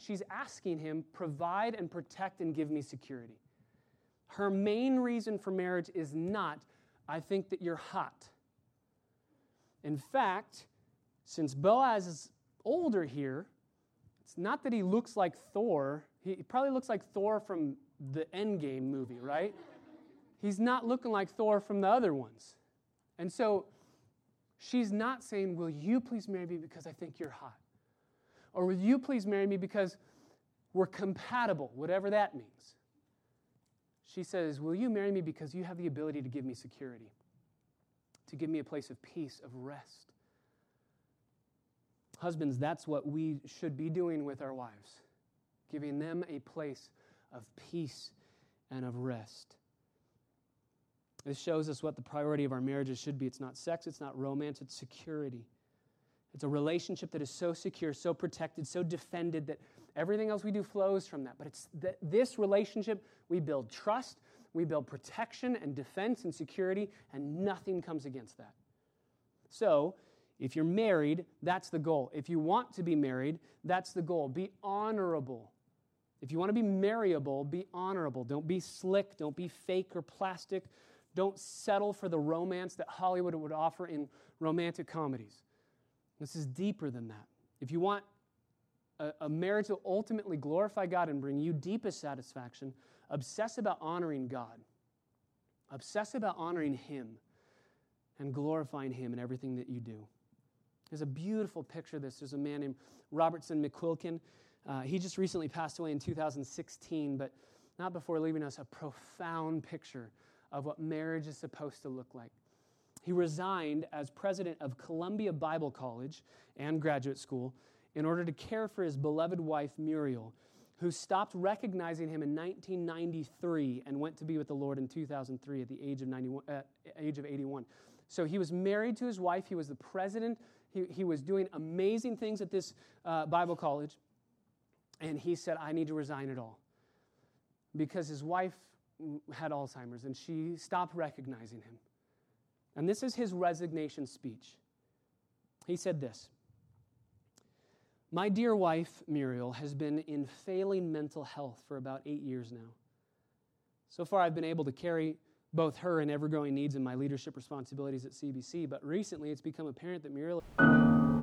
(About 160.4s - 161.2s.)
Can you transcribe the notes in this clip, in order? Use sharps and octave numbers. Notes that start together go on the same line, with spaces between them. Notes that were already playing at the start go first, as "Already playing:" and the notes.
F#1 F2 D#3 A#3 C#4 D#6 F#6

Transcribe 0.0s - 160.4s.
she's asking him, Provide and protect and give me security. Her main reason for marriage is not, I think that you're hot. In fact, since Boaz is older here, it's not that he looks like Thor. He probably looks like Thor from the Endgame movie, right? He's not looking like Thor from the other ones. And so she's not saying, Will you please marry me because I think you're hot? Or will you please marry me because we're compatible, whatever that means? She says, Will you marry me because you have the ability to give me security, to give me a place of peace, of rest? Husbands, that's what we should be doing with our wives, giving them a place of peace and of rest. This shows us what the priority of our marriages should be. It's not sex, it's not romance, it's security. It's a relationship that is so secure, so protected, so defended that everything else we do flows from that. But it's that this relationship, we build trust, we build protection and defense and security, and nothing comes against that. So, if you're married, that's the goal. If you want to be married, that's the goal. Be honorable. If you want to be marryable, be honorable. Don't be slick, don't be fake or plastic. Don't settle for the romance that Hollywood would offer in romantic comedies. This is deeper than that. If you want a, a marriage to ultimately glorify God and bring you deepest satisfaction, obsess about honoring God. Obsess about honoring Him and glorifying Him in everything that you do. There's a beautiful picture of this. There's a man named Robertson McQuilkin. Uh, he just recently passed away in 2016, but not before leaving us a profound picture of what marriage is supposed to look like. He resigned as president of Columbia Bible College and graduate school in order to care for his beloved wife, Muriel, who stopped recognizing him in 1993 and went to be with the Lord in 2003 at the age of, 91, uh, age of 81. So he was married to his wife. He was the president. He, he was doing amazing things at this uh, Bible college. And he said, I need to resign it all. Because his wife had Alzheimer's and she stopped recognizing him. And this is his resignation speech. He said this My dear wife, Muriel, has been in failing mental health for about eight years now. So far, I've been able to carry both her and ever growing needs in my leadership responsibilities at CBC, but recently it's become apparent that Muriel